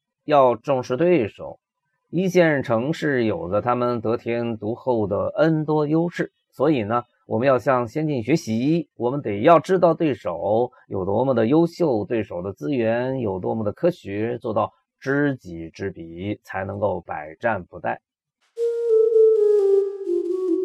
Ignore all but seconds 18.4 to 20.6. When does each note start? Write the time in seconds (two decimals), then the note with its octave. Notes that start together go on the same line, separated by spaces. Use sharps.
18.58 A#4
18.90 A4
19.13 A4
19.36 G#4
19.59 G4
20.06 F4
20.25 F4
20.29 F#4
20.48 E4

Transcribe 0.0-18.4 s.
要重视对手。一线城市有着他们得天独厚的 N 多优势，所以呢，我们要向先进学习。我们得要知道对手有多么的优秀，对手的资源有多么的科学，做到。知己知彼，才能够百战不殆，